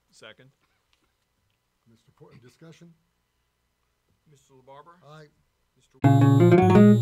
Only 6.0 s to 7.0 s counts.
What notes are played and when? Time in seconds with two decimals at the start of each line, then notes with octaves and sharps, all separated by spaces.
6.04 A#2 C#3
6.21 C#3
6.40 F3
6.52 F3
6.58 F#3
6.62 G#2
6.70 F#3
6.75 A#2 G#3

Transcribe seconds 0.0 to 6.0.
Second. Mr. Porter, discussion? Mr. LaBarber, Aye. Mr.